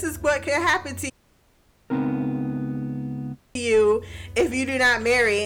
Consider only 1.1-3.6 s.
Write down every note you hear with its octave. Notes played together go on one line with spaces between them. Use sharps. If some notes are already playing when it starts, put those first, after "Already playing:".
C#2 D3 B3 C4 D#4 A#4